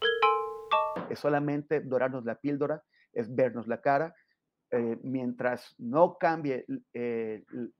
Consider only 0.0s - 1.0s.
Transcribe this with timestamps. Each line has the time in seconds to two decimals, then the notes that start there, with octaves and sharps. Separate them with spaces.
0.02 A4 A#4 G#6 G7
0.22 A4 G#5 C6 E6 D7
0.71 D#5 A5 C#6 D6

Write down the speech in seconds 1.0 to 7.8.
Es solamente dorarnos la píldora, es vernos la cara. Eh, mientras no cambie eh,